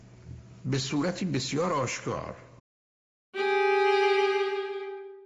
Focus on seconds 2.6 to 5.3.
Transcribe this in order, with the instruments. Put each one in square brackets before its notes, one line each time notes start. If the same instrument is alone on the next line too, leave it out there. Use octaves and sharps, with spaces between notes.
[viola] G4 G#4